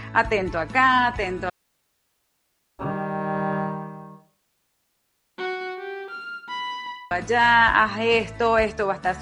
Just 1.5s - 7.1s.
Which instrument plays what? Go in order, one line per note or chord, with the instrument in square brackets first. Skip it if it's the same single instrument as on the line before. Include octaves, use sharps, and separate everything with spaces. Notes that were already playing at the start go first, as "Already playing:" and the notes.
[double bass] D#3 G3
[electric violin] F#4
G4
F6
B5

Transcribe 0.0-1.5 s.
atento acá, atento